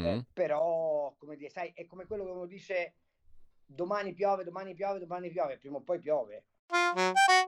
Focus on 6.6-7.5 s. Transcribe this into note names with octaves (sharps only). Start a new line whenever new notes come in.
F4
F#3
G5
F#4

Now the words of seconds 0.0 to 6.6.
eh, però, come dire, sai, è come quello che uno dice domani piove, domani piove, domani piove, prima o poi piove.